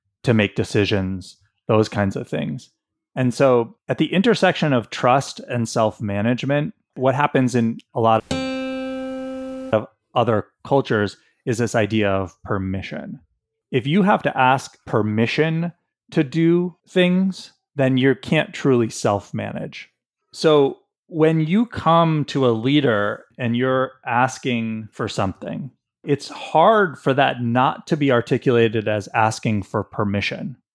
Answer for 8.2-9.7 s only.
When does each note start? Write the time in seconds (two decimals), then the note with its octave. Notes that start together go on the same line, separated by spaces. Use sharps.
8.31 C4